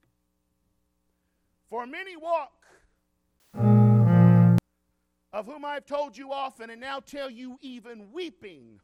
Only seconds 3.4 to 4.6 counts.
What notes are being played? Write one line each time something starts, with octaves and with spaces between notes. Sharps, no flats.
A#2 G#3
A#2 F3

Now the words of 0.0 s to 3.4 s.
For many walk,